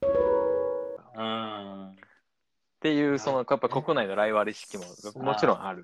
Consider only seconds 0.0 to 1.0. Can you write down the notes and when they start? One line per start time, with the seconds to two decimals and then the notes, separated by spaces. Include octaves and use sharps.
0.03 C#5
0.09 E4
0.15 B4
0.21 A#4
0.27 G#4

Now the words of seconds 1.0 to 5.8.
っうんていう、その、やっぱ国内のライバル意識ももちろんある。